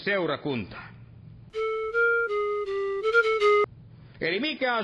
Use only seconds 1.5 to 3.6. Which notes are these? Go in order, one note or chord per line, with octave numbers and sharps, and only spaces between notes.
A4
A#4
G#4
G4
A4
A#4
A4
G#4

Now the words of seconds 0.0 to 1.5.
seurakuntaan?